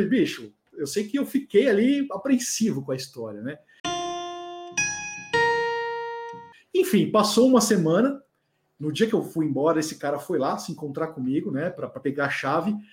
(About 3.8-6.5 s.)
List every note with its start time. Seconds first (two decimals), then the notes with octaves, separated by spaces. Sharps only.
3.85 F4
4.78 G#5
5.34 A#4